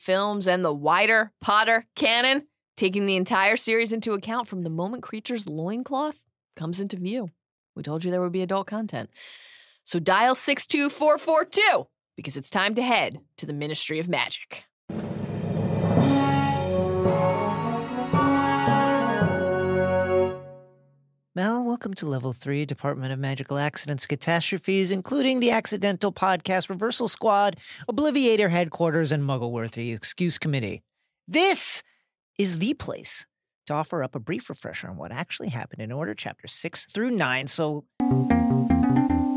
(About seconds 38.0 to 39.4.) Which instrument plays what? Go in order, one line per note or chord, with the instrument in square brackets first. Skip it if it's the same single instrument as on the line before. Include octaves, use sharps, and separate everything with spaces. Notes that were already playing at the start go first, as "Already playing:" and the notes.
Already playing: [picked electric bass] B3 C#4
C3
E2 A#3 C4
C3
E2 A#3 C4
B3 C#4
C3
C4 D4
E2 C4 D4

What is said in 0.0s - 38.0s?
films and the wider Potter canon, taking the entire series into account from the moment Kreacher's loincloth comes into view. We told you there would be adult content. So dial 62442 because it's time to head to the Ministry of Magic. Mel, welcome to Level 3, Department of Magical Accidents Catastrophes, including the Accidental Podcast Reversal Squad, Obliviator Headquarters, and Muggleworthy Excuse Committee. This is the place to offer up a brief refresher on what actually happened in order chapter 6 through 9. So